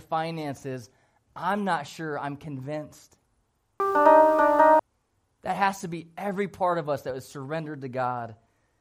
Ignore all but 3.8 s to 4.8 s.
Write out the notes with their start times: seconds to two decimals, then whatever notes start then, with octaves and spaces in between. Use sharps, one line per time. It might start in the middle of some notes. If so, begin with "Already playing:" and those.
Already playing: G4
3.95 D4
4.05 D#4
4.39 D4
4.59 D#4